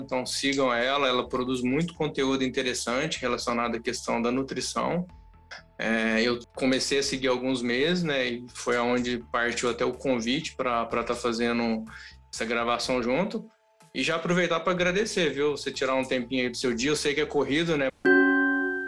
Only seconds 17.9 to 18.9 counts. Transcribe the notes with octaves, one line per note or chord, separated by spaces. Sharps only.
C#4 F#4 G6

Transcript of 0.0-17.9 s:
então sigam ela, ela produz muito conteúdo interessante relacionado à questão da nutrição. É, eu comecei a seguir alguns meses, né? E foi aonde partiu até o convite para estar tá fazendo essa gravação junto. E já aproveitar para agradecer, viu? Você tirar um tempinho aí do seu dia. Eu sei que é corrido, né?